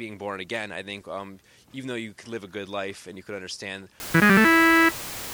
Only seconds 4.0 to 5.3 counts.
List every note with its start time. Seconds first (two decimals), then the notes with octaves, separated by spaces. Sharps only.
4.14 E3
4.22 G#3
4.29 G3
4.37 A3
4.44 E4